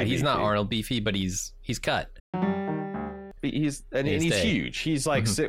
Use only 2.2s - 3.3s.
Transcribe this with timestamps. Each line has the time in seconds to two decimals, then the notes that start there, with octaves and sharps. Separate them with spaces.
2.34 F#3
2.42 F#2 G3
2.68 D#3
2.94 D2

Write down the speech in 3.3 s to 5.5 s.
He's and, and he's day. huge. He's like Mhm.